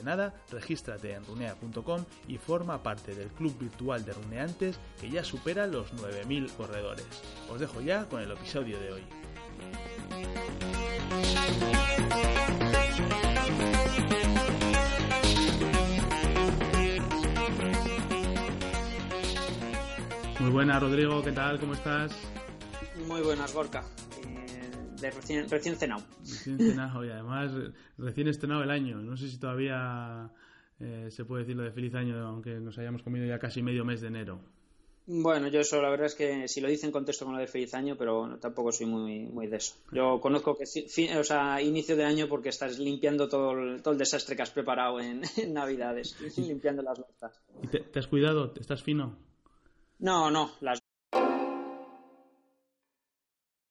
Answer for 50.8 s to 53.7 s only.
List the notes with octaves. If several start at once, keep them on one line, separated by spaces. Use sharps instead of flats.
F3 C4 C#4